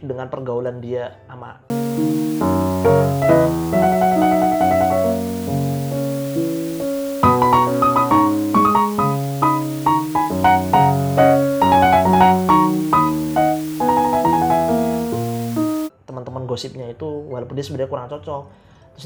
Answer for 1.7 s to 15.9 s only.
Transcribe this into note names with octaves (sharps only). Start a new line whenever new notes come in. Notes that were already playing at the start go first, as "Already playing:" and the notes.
Already playing: C#3 A#3
D#3
F#2
C#3 A#4 C#5
E5
E2 B4 D#5
F#3 E5
F#5
E5
F#5
D#4 E5
F#5
E5
F#5
E5
F#2 F#5
E5
F#5
C#5 E5
A#3
C#3
C#4
E3
C#4
B2 B5 D#6
B5
A#5 C#6
C#4
D#6
B5 D#6
G#2 A#5 C#6
G#3 C#6
D#6
A#5 C#6
C#3 B5 D#6
D#4 B5 D#6
D#3 A#5 C#6
G#5 B5
F#2
F#5 A#5
C#3 F#5 A#5
C#4 D#5 F#5
F#2 A#5
G#5
F#5
E5 G#5
F#3 A#5
G#5
F#5 A#5
D#3 A#5 C#6
D#2 B5 D#6
D#3 D#5 F#5
B3 G#5
A#5
G#5
A#5
E5 G#5
E2 A#5
G#5
F#5
E5 G#5
A#3
A#2
D#4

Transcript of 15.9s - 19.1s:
teman-teman gosipnya itu walaupun dia sebenarnya kurang cocok. Terus